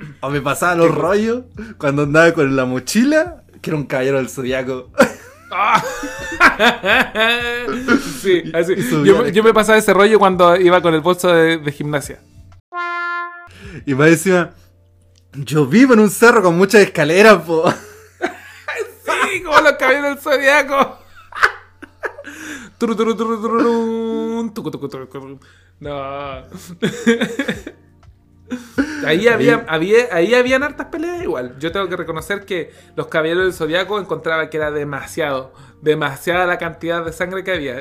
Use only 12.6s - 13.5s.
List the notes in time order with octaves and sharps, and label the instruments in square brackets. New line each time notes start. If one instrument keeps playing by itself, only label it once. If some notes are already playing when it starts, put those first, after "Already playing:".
[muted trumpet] F4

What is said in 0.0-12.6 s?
O me pasaba los rollos cuando andaba con la mochila, que era un caballero del zodiaco. Ah. sí, así. Yo, me pasaba ese rollo cuando iba con el bolso de, de gimnasia.